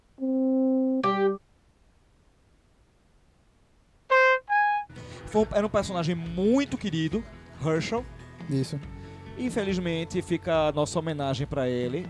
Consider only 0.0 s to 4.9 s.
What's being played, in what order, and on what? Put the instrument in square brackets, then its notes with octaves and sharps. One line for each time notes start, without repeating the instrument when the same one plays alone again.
[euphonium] C4
[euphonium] G3 [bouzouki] G4
[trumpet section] C5
G#5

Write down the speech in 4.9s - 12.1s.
Foi era um personagem muito querido, Herschel. Isso. Infelizmente fica a nossa homenagem pra ele.